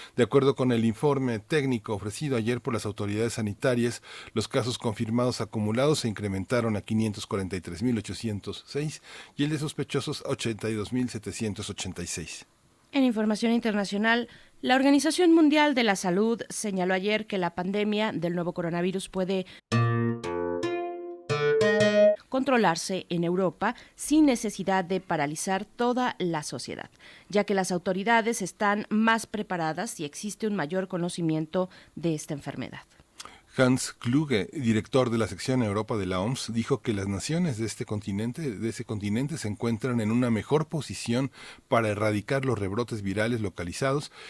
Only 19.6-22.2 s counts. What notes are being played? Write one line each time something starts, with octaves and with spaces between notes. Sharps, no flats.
A#2
F2
F4
D3
G#3
G#3